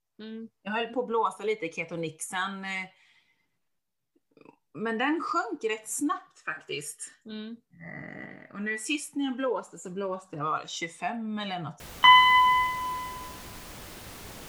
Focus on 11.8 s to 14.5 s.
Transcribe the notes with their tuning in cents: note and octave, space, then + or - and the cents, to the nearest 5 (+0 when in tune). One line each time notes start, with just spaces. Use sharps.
B5 +30